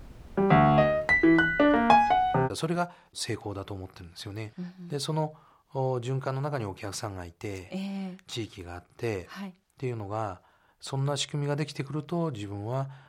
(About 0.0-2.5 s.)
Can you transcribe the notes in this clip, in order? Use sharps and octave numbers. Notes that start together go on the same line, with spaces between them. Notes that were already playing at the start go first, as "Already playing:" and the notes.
G3
D2
D#5
B6
E3
F#6
D4
A#3
G#5
F#5
C3